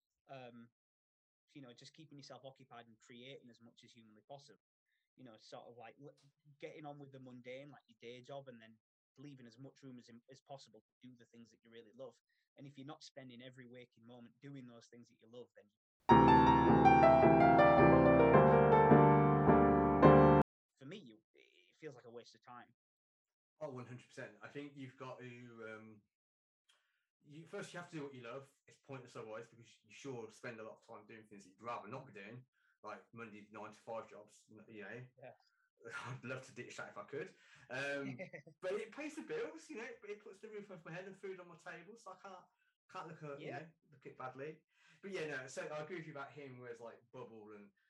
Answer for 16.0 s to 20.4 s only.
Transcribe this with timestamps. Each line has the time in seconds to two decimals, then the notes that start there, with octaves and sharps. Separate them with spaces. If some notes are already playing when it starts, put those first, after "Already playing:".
16.09 D2 C3 E3 A#5
16.28 A5
16.46 A#5
16.66 D2 C3 E3
16.85 G5
17.03 E5
17.22 D2 C3 E3 E5
17.40 F5
17.58 D5
17.78 D2 C3 E3 D5
17.92 C5
18.05 D5
18.19 A#4
18.34 D2 D3 G3 A#3 D4 C5
18.52 A#4
18.72 A4
18.89 D2 D3 G3 A#3 D4
19.46 D2 D3 G3 A#3 D4
20.02 D2 D3 G3 A#3 D4 C5